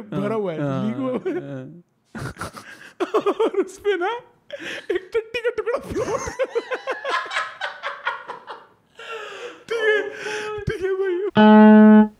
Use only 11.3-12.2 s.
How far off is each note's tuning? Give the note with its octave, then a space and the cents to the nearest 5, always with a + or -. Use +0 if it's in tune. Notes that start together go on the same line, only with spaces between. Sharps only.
A3 -45